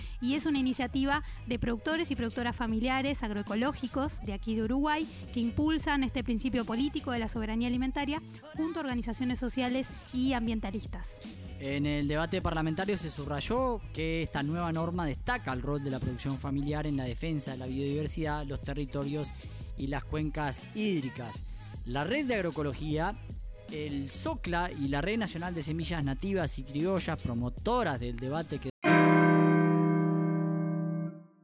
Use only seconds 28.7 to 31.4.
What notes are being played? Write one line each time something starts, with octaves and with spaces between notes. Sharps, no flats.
E3 G3 D#4 F4